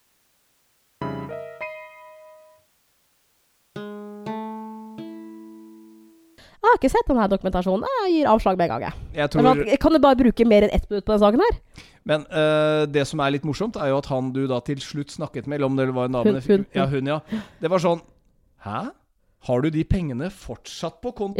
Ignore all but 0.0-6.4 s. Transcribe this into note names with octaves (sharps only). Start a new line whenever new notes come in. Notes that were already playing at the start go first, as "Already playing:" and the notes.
F2 C#3 G3 D#4 E5 B5
A#4 D#5 E5
D#5 B5 C7 D#7
G#3
A3
E4